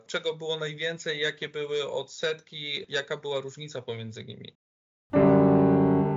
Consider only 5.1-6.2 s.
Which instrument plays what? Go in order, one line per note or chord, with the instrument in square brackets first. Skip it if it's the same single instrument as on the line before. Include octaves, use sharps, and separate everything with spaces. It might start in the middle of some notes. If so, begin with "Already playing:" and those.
[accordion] F#2 [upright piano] D3 G3 D4